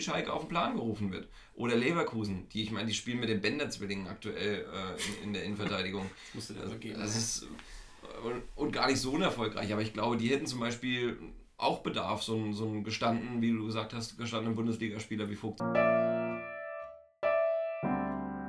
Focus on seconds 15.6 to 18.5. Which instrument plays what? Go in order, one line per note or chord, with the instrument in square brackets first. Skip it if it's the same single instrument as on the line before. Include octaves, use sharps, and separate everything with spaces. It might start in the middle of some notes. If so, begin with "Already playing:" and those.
Already playing: [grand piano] A#2 F3 A#3 C#4
D5 E5
D5 E5
D2 D3 G3 C4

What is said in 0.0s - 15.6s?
Schalke auf den Plan gerufen wird. Oder Leverkusen, die, ich meine, die spielen mit den Bender-Zwillingen aktuell äh, in, in der Innenverteidigung. Musste der Also, so geben. das ist äh, und, und gar nicht so unerfolgreich, aber ich glaube, die hätten zum Beispiel auch Bedarf, so einen, so einen gestandenen, wie du gesagt hast, gestandenen Bundesligaspieler wie Vogt